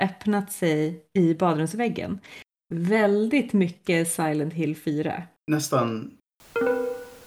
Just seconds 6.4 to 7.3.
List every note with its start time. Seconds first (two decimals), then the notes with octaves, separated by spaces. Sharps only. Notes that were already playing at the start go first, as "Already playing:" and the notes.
6.56 A#4
6.61 C4
6.66 B4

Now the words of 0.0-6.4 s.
öppnat sig i badrumsväggen. Väldigt mycket Silent Hill 4. Nästan